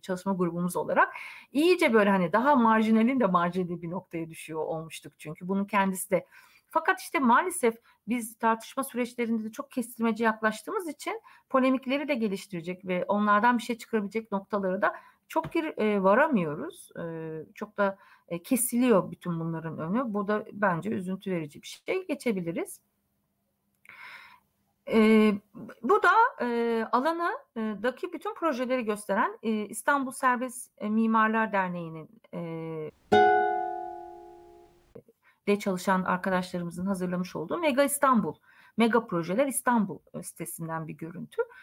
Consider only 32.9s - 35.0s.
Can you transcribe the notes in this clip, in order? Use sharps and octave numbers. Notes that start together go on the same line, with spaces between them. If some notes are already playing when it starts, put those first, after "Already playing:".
F4 G#4 F#5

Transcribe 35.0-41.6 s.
de çalışan arkadaşlarımızın hazırlamış olduğu Mega İstanbul Mega Projeler İstanbul e, sitesinden bir görüntü.